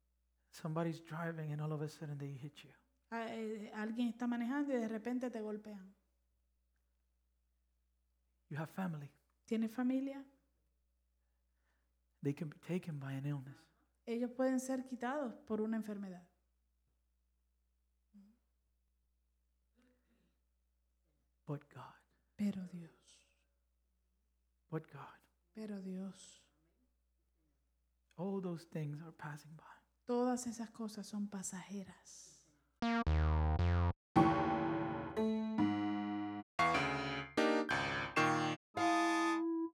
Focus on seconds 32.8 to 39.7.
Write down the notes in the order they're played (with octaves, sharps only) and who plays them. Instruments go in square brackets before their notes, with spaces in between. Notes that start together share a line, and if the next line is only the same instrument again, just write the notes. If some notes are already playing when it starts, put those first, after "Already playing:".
[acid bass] A#3
D#2
F2
[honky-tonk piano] F#1 D#2 A2 E3 G5 C#6
A3
G#2
[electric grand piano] E2 E3 F5 C#6 C7
D2 C#3 D7
A#3 D4 D#4 G4
G#1 C#2 G6
A#2 D#3 G5 C#6 C7 E7
[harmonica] G#3 A5 D#6 [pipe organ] E4 [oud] F5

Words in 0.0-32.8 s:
somebody's driving and all of a sudden they hit you. a- eh, alguien está manejando y de repente te golpean. You have family. ¿Tienes familia? They can be taken by an illness. Ellos pueden ser quitados por una enfermedad. But God, Pero Dios, but God, pero Dios, all those things are passing by. todas esas cosas son pasajeras.